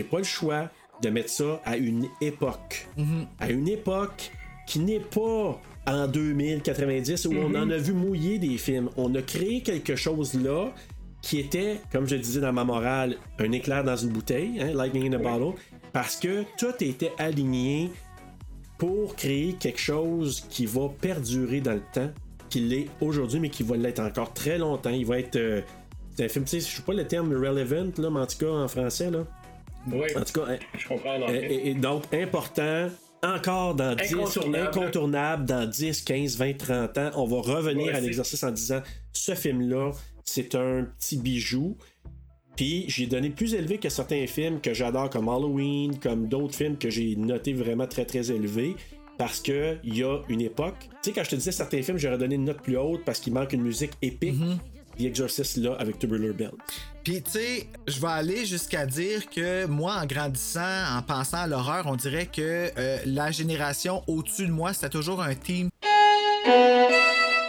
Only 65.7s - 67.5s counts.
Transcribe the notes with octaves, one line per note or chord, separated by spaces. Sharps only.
G#4
B3
E5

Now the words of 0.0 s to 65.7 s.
pas le choix de mettre ça à une époque. À une époque qui n'est pas en 2090 où on en a vu mouiller des films. On a créé quelque chose là qui était, comme je disais dans ma morale, un éclair dans une bouteille, hein, lightning in a bottle, parce que tout était aligné pour créer quelque chose qui va perdurer dans le temps, qui l'est aujourd'hui, mais qui va l'être encore très longtemps. Il va être. euh, c'est un film, tu sais, je sais pas le terme relevant, là, mais en tout cas en français, là. Oui, En tout cas, hein, je comprends. en et, donc, important, encore dans 10, Incontournable. dans 10, 15, 20, 30 ans, on va revenir Ouais, à l'exercice en disant ce film-là, c'est un petit bijou. Puis j'ai donné plus élevé que certains films que j'adore, comme Halloween, comme d'autres films que j'ai notés vraiment très très élevés. Parce que il y a une époque. Tu sais, quand je te disais certains films, j'aurais donné une note plus haute parce qu'il manque une musique épique. The Exorcist là avec Tubular Bells. Puis, tu sais, je vais aller jusqu'à dire que moi, en grandissant, en pensant à l'horreur, on dirait que euh, la génération au-dessus de moi, c'était toujours un Team